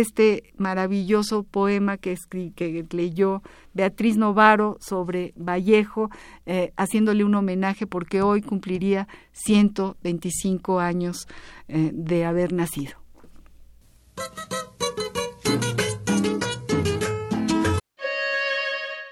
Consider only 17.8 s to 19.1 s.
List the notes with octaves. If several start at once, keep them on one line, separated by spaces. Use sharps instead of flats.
C#5 D#5